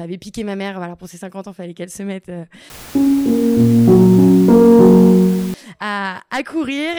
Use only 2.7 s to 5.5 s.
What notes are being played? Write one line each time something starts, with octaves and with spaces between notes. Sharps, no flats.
C#4
A#3
A#2
F#3
C#4
A#3
F#3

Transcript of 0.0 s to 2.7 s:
avait piqué ma mère, voilà pour ses 50 ans, fallait qu'elle se mette euh,